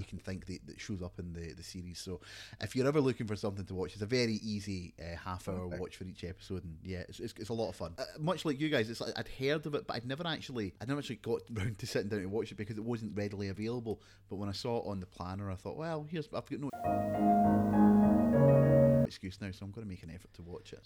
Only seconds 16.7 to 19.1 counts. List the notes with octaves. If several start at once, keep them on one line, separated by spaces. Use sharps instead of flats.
F5
G#1 D#5
G#2 G#3 F5
G#1
G#2 G#3 G#5
D#2 D#5
D#5
C#3 A#3 C#5
D#5
D#2 C#5